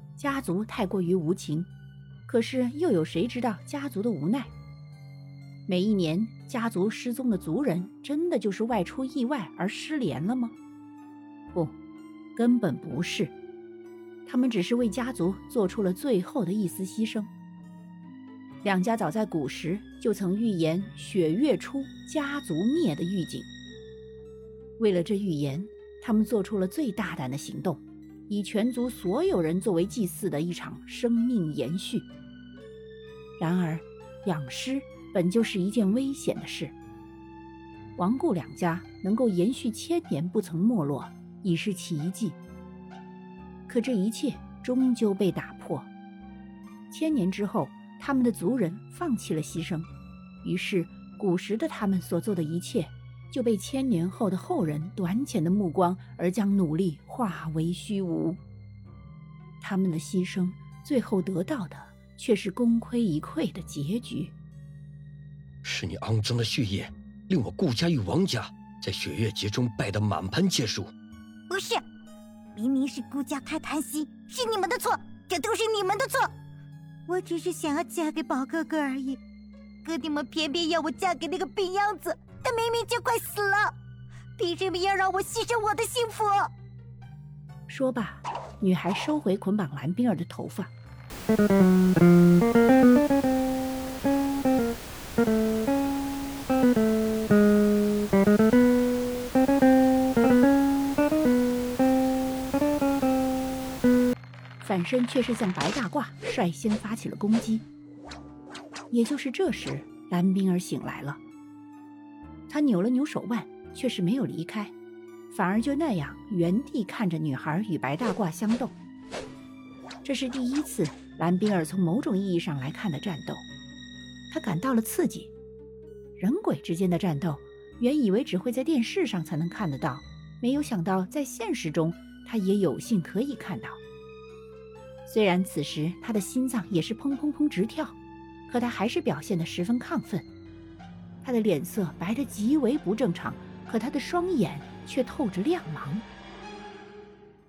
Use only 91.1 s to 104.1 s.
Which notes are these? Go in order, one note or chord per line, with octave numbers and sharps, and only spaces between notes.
A3
G#3
G3
F#3
E3
F3
A#3
A#3
C4
B3
D4
C#4
C4
C#4
C4
A#3
A#3
A3
C#4
C4
B3
A3
G#3
G3
G#3
A3
B3
C4
C#4
C4
A#3
C4
B3
C#4
D4
D#4
B3
C4
C#4
D4
C#4
C4
B3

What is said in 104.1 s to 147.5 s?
反身却是向白大褂率先发起了攻击。也就是这时，蓝冰儿醒来了。他扭了扭手腕，却是没有离开，反而就那样原地看着女孩与白大褂相斗。这是第一次蓝冰儿从某种意义上来看的战斗，他感到了刺激。人鬼之间的战斗，原以为只会在电视上才能看得到，没有想到在现实中他也有幸可以看到。虽然此时他的心脏也是砰砰砰直跳。可他还是表现得十分亢奋。他的脸色白得极为不正常，可他的双眼却透着亮芒。